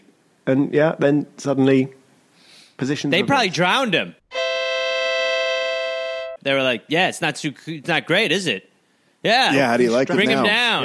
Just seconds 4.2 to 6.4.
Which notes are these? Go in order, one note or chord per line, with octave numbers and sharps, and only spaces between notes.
C5 E5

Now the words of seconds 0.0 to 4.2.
the fish, and yeah, then suddenly positions. They probably it. drowned him.